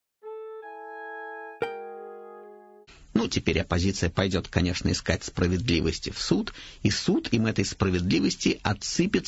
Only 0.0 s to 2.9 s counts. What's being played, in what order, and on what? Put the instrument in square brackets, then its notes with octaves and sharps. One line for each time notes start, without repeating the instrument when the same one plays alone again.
[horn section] A4
E4 A4 G#5
[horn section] G#3 F#4 G#4 [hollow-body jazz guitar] A#4 G5